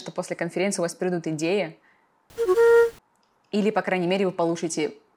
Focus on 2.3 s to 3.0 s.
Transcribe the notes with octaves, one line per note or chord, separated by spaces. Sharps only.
A#4
F#4
A#4